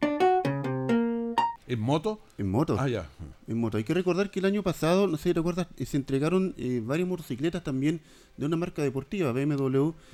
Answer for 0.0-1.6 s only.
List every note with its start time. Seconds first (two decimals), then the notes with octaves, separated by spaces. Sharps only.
0.03 D4
0.20 F#4
0.45 C#3
0.64 C3
0.89 A#3
1.38 A#5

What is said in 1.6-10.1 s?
¿En moto? En moto. Ah, ya. En moto. Hay que recordar que el año pasado, no sé si recuerdas, eh, se entregaron varias motocicletas también de una marca deportiva, BMW, mm.